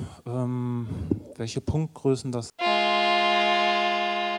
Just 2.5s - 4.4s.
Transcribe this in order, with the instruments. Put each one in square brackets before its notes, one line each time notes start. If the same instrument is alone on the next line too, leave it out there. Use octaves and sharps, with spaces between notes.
[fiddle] G#3 F4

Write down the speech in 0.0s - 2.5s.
ähm, welche Punktgrößen das